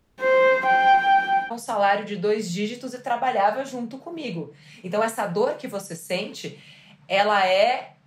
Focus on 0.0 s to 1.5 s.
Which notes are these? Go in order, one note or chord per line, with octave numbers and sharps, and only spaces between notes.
C5
G5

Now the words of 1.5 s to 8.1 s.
um salário de dois dígitos e trabalhava junto comigo. Então, essa dor que você sente, ela é